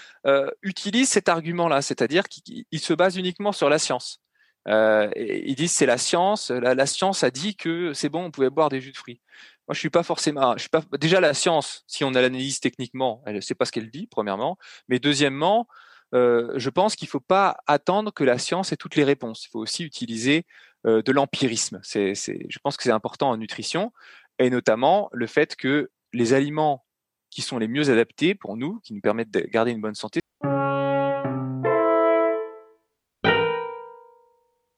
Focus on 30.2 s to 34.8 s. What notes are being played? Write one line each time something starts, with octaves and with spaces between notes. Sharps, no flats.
C#3 C#4
C3
E4 A4 C5
A#4 B4 G5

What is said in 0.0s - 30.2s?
euh, utilisent cet argument-là, c'est-à-dire qu'ils ils se basent uniquement sur la science. Euh, ils disent c'est la science, la, science a dit que c'est bon, on pouvait boire des jus de fruits. Moi, je suis pas forcément, je suis pas déjà la science. Si on l'analyse techniquement, elle sait pas ce qu'elle dit, premièrement. Mais deuxièmement, euh, je pense qu'il faut pas attendre que la science ait toutes les réponses. Il faut aussi utiliser euh, de l'empirisme. C'est, je pense que c'est important en nutrition, et notamment le fait que les aliments qui sont les mieux adaptés pour nous, qui nous permettent de garder une bonne santé,